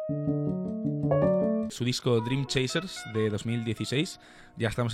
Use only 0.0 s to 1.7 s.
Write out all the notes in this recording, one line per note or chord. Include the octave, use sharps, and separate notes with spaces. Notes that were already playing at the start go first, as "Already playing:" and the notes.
Already playing: D#5
D3
D3
F#3
A3
D3
D3
C#5
F#3 D5
A3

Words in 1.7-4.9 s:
su disco Dream Chasers de 2016. Ya estamos